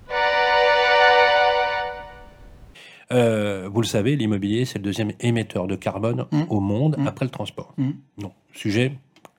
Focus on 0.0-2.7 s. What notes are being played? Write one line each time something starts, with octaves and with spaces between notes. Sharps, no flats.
B4 D5 F#5 A#5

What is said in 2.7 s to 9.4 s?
Euh, vous le savez, l'immobilier, c'est le deuxième émetteur de carbone mmh. au monde mmh. après le transport. Mmh. Non, sujet